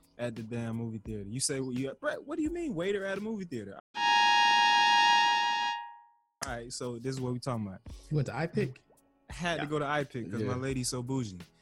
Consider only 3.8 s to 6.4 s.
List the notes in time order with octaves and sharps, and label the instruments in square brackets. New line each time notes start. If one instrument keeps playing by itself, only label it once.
[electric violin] G#5 A#5